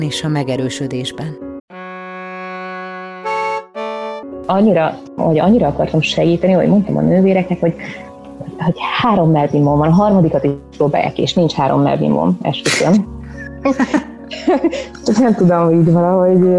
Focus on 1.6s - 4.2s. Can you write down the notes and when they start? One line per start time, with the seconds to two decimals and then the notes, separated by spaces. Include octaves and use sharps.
1.71 F#3
3.25 A4 C#5
3.76 A3 D5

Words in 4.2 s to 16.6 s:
Annyira, hogy annyira akartam segíteni, hogy mondtam a nővéreknek, hogy hogy három melvimom van, a harmadikat is próbálják, és nincs három melvimom, esküszöm. nem tudom, hogy így valahogy,